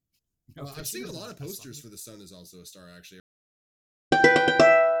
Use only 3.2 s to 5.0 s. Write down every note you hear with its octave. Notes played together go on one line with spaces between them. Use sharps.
G5
B4
G5
G5
E5